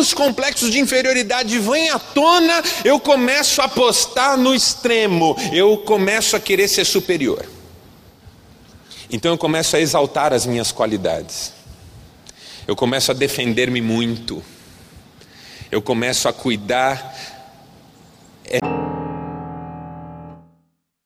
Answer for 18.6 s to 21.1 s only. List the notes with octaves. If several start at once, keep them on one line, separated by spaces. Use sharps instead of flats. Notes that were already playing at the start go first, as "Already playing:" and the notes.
E1 D3 G#3 C4 A#4 E7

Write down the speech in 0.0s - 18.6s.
os complexos de inferioridade vêm à tona, eu começo a apostar no extremo, eu começo a querer ser superior. Então eu começo a exaltar as minhas qualidades, eu começo a defender-me muito, eu começo a cuidar. É